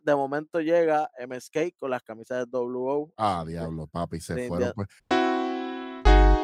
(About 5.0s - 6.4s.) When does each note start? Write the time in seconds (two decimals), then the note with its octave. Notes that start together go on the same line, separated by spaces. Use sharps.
5.11 C4 E4 F#4
6.05 G1 D#4 F#4 G#4